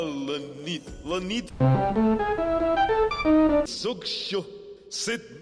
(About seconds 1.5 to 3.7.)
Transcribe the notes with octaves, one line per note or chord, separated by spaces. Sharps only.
C3
G3
A3
G#4
E4
E4
G5
A4
D6
D#4
D4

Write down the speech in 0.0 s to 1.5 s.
la nit, la nit